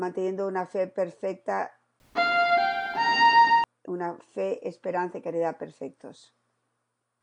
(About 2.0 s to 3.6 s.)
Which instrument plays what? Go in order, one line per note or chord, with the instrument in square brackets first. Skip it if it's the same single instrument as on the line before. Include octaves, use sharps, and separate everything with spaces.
[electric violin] F5
G5
A#5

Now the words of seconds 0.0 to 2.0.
manteniendo una fe perfecta,